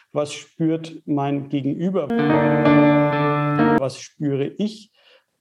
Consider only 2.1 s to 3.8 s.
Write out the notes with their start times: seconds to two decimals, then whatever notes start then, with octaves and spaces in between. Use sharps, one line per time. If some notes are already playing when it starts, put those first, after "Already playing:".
Already playing: A#3
2.19 D3
2.30 D#4
2.34 D4
2.65 D3 D4
3.13 D3
3.59 A#3 D#4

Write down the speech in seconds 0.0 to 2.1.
Was spürt mein Gegenüber?